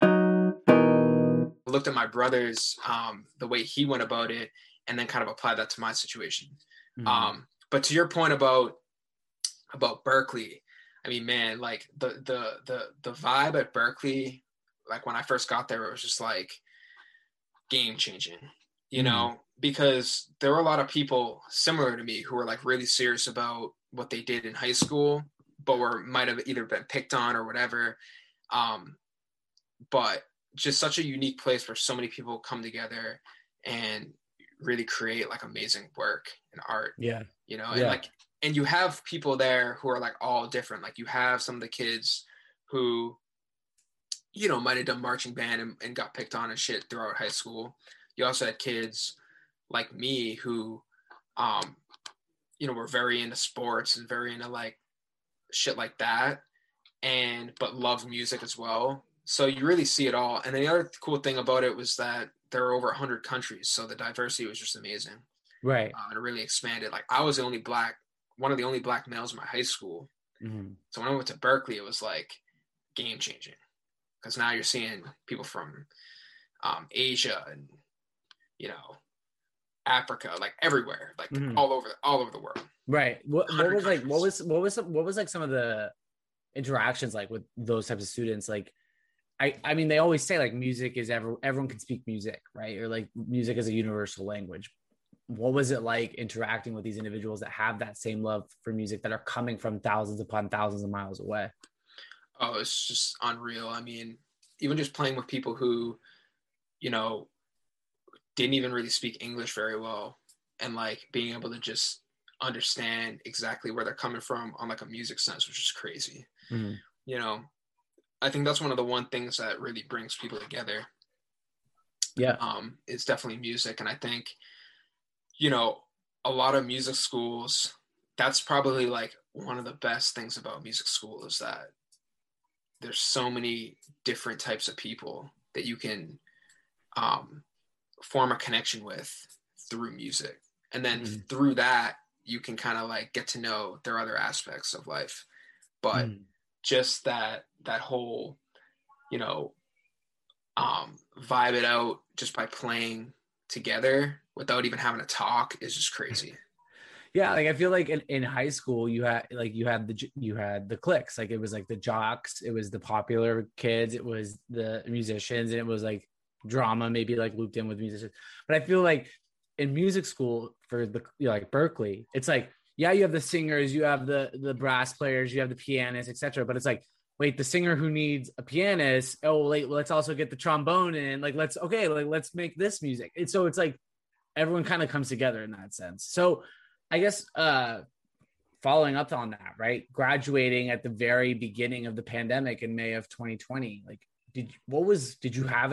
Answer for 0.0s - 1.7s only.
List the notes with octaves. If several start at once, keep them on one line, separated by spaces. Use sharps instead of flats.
F#3 D#4
B2 E3 D#4 A#4